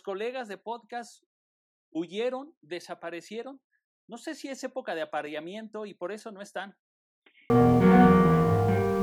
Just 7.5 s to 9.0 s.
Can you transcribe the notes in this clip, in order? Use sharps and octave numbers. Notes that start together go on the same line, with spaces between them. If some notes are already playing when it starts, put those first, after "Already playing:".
Already playing: B2 A#3
E2
F#3 A#3
B3
E2 A#3
E3
G#2
G3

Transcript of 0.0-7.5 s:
colegas de podcast huyeron, desaparecieron. No sé si es época de apareamiento y por eso no están.